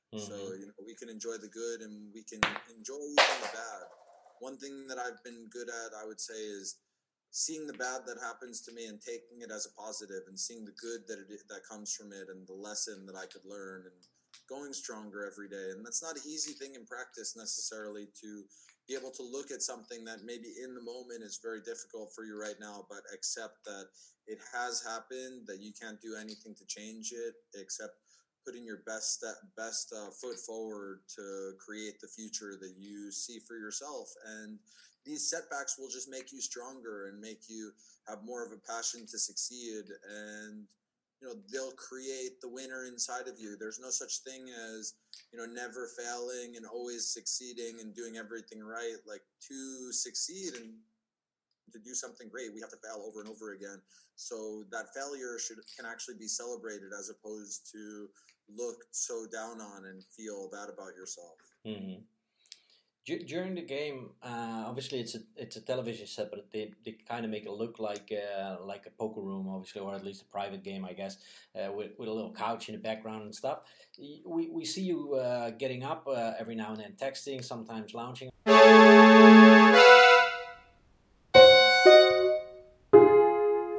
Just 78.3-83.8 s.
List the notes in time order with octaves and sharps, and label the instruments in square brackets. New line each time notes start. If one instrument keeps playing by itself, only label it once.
[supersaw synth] A3 G#4 C#5 A5
B4 F5 F#5 E6
[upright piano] C5 [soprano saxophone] F#5
[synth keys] F#4 D#5
[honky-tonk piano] F4 G#4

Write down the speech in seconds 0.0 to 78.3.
Mm-hmm. So, you know, we can enjoy the good and we can enjoy the bad one thing that I've been good at, I would say, is seeing the bad that happens to me and taking it as a positive and seeing the good that it that comes from it and the lesson that I could learn and going stronger every day. And that's not an easy thing in practice necessarily to be able to look at something that maybe in the moment is very difficult for you right now, but accept that it has happened, that you can't do anything to change it, except putting your best step, best uh, foot forward to create the future that you see for yourself. And these setbacks will just make you stronger and make you have more of a passion to succeed. And you know they'll create the winner inside of you there's no such thing as you know never failing and always succeeding and doing everything right like to succeed and to do something great we have to fail over and over again. So that failure should can actually be celebrated as opposed to looked so down on and feel bad about yourself. Mm-hmm during the game, uh, obviously it's a it's a television set, but they, they kind of make it look like uh, like a poker room, obviously, or at least a private game, I guess, uh, with, with a little couch in the background and stuff. We, we see you uh, getting up uh, every now and then, texting, sometimes lounging